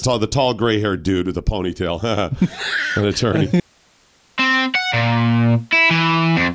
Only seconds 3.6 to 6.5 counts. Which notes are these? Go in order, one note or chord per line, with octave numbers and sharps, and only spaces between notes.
C4
F#5
A#2
E4
E3
F2